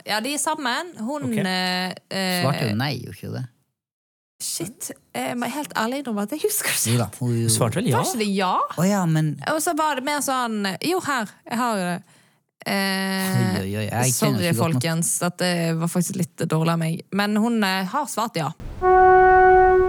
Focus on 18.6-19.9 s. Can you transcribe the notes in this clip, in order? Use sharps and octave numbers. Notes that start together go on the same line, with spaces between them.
F#4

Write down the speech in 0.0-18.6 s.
Ja, de er sammen. Hun okay. eh, eh, Svarte jo nei, gjorde ikke det? Shit. Jeg må helt ærlig innrømme at jeg husker det ikke. da. Hun, svarte vel ja? Var ikke det ja? Oh, ja, men Og så var det mer sånn Jo, her. Jeg har det. Eh, Oi, oi, oi, sorry, folkens, at det var faktisk litt dårlig av meg. Men hun eh, har svart ja.